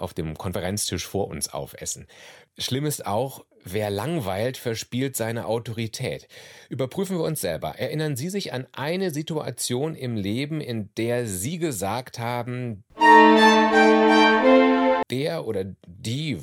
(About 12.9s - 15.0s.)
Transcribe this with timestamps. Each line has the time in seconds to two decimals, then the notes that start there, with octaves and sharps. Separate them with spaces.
13.01 A3 D#4 A4 A#5
13.37 A5
13.72 A3 D#4 A4 G5
14.09 G5
14.43 C4 F4 A4 C5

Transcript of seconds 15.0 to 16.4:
der oder die